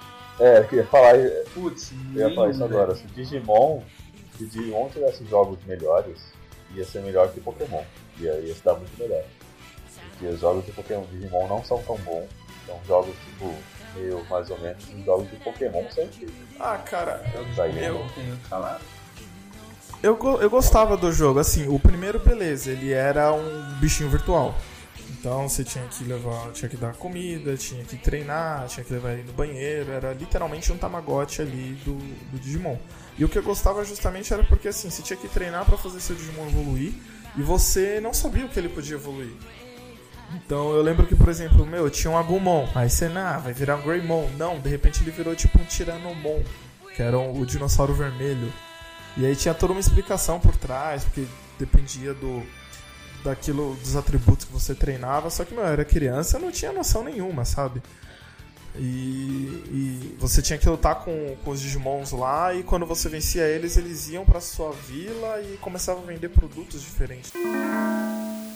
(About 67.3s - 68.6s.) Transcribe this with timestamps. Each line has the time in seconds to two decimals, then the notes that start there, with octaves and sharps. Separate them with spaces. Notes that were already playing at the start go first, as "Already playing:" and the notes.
67.35 F4
67.44 A3
67.54 C#4
67.63 D#4
67.73 A3